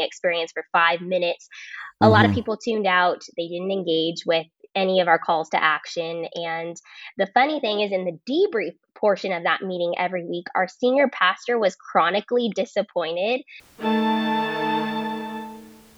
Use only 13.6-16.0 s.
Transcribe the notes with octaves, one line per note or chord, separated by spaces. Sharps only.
D#3 A3 A5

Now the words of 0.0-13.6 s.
experience for five minutes. A mm-hmm. lot of mm-hmm. people tuned out. They didn't engage with any of our calls to action. And the funny thing is, in the debrief portion of that meeting every week, our senior pastor was chronically disappointed